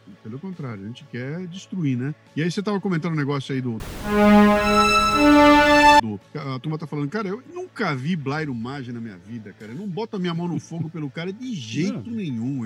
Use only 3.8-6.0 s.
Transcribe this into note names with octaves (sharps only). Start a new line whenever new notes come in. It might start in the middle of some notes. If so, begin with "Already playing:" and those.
G#3
E6
D4
A5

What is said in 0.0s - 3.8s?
Pelo contrário, a gente quer destruir, né? E aí você tava comentando um negócio aí do.